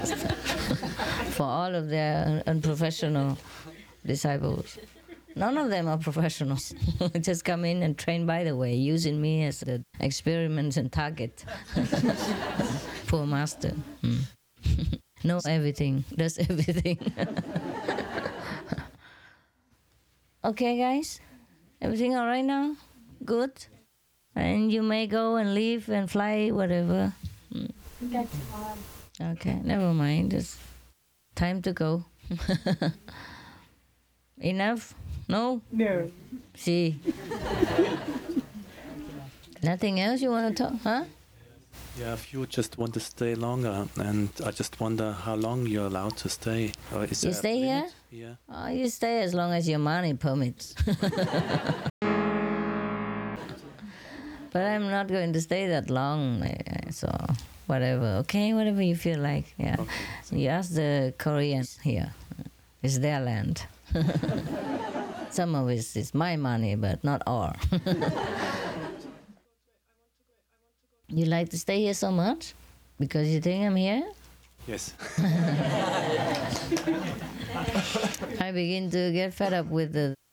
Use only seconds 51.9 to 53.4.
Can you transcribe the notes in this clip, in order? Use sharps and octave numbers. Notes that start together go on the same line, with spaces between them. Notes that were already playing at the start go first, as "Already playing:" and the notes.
A1 A2 G#3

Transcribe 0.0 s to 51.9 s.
for all of their unprofessional disciples. None of them are professionals. Just come in and train by the way, using me as the experiment and target. Poor master. Hmm. Knows everything, does everything. okay, guys? Everything all right now? Good? And you may go and leave and fly, whatever. Hmm. Okay, never mind. It's time to go. Enough? No? No. See. Nothing else you want to talk, huh? Yeah, if you just want to stay longer, and I just wonder how long you're allowed to stay. Or is You stay here? Yeah. Oh, you stay as long as your money permits.